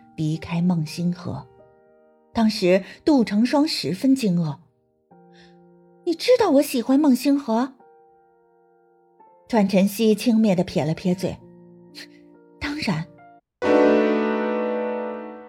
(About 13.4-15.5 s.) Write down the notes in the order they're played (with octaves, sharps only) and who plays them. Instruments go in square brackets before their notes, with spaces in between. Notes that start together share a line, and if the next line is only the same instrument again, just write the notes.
[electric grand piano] A3 D4 D#4 F#4 B4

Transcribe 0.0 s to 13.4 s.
离开孟星河。当时杜成双十分惊愕：“你知道我喜欢孟星河？”段晨曦轻蔑的撇了撇嘴：“当然，